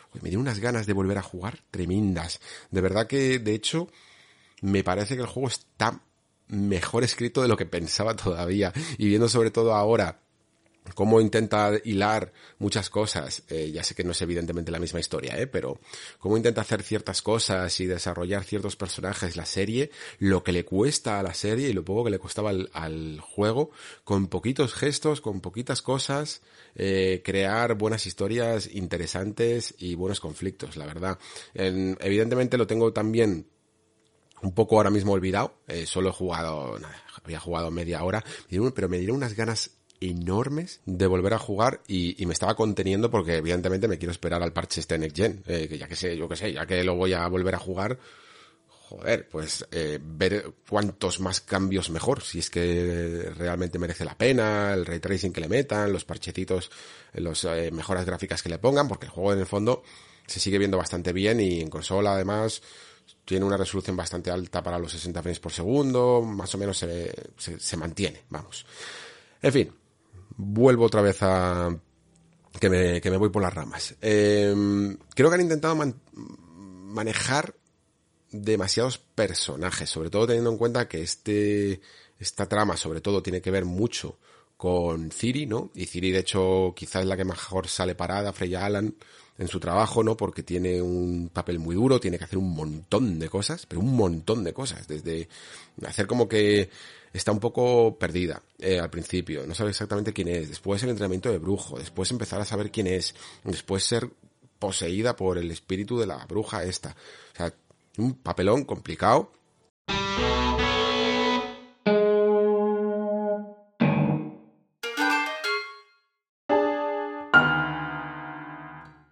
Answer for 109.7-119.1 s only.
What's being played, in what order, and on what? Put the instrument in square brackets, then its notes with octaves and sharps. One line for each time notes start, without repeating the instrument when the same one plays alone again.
[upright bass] G#1 C3 [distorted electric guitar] G3
[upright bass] C2 [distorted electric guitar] B2 [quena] A4
[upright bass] G1 [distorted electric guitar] B3 C#5
[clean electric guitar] G#3
D2 G2 D#3
[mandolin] A#3
D4 A4 B4 G5
C5 A5 D6
D#5
G#4 C#6 F6
[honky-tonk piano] D4 G#4 A5
[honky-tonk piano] D2 D#3 B3 [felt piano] F6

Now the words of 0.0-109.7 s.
Me dio unas ganas de volver a jugar tremendas. De verdad que, de hecho, me parece que el juego está mejor escrito de lo que pensaba todavía. Y viendo sobre todo ahora cómo intenta hilar muchas cosas, eh, ya sé que no es evidentemente la misma historia, ¿eh? pero cómo intenta hacer ciertas cosas y desarrollar ciertos personajes la serie, lo que le cuesta a la serie y lo poco que le costaba al, juego, con poquitos gestos, con poquitas cosas, eh, crear buenas historias interesantes y buenos conflictos, la verdad. evidentemente lo tengo también un poco ahora mismo olvidado, eh, solo he jugado, nada, había jugado media hora, pero me dieron unas ganas enormes de volver a jugar y, me estaba conteniendo porque evidentemente me quiero esperar al parche este Next Gen, eh, que ya que sé, yo que sé, ya que lo voy a volver a jugar, joder, pues eh, ver cuántos más cambios mejor, si es que realmente merece la pena, el ray tracing que le metan, los parchecitos, las eh, mejoras gráficas que le pongan, porque el juego en el fondo se sigue viendo bastante bien y en consola además tiene una resolución bastante alta para los 60 frames por segundo, más o menos se, se mantiene, vamos. En fin, vuelvo otra vez a que me, que me voy por las ramas. Eh, creo que han intentado manejar demasiados personajes, sobre todo teniendo en cuenta que este, esta trama sobre todo tiene que ver mucho con Ciri, ¿no? Y Ciri de hecho quizás es la que mejor sale parada, Freya Alan, en su trabajo, ¿no? Porque tiene un papel muy duro, tiene que hacer un montón de cosas, pero un montón de cosas, desde hacer como que está un poco perdida eh, al principio, no sabe exactamente quién es, después el entrenamiento de brujo, después empezar a saber quién es, después ser poseída por el espíritu de la bruja esta. O sea, un papelón complicado